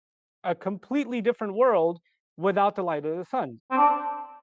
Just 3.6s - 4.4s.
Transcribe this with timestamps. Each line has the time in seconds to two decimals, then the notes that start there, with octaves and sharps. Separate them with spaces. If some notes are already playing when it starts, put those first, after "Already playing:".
3.71 C4
3.77 D4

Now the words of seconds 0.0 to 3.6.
a completely different world without the light of the sun.